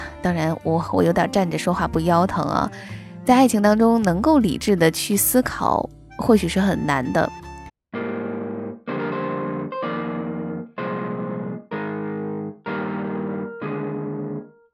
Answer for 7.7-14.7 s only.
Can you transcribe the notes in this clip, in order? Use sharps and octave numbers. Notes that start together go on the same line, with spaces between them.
G#2 G3 A#3
F2 D3 G3 A#3 C5
A#4
C5
C5
F2 D#3 A#3 D5
C2 A#2 F3 G#3 C5
G#2 D#3 G#3 A#4
G2 D#3 G3 A#3 A#4
D#2 D3 G#3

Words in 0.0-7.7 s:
当然，我我有点站着说话不腰疼啊。在爱情当中，能够理智的去思考，或许是很难的。